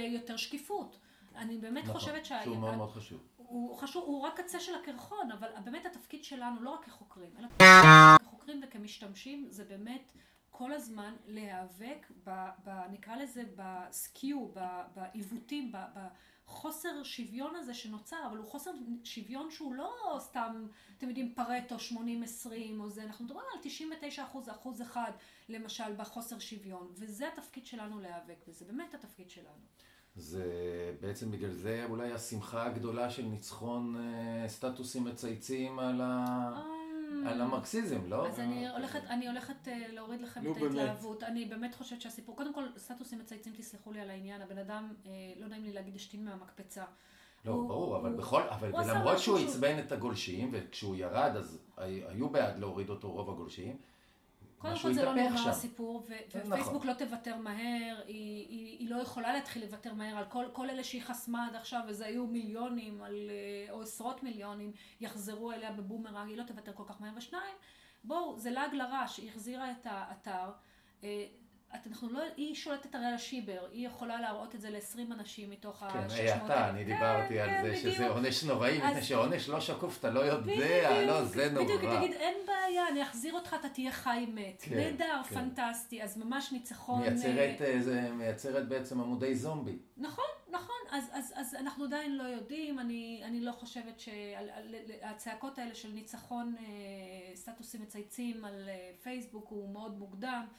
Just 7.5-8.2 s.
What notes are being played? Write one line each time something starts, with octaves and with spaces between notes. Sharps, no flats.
F#3
D#3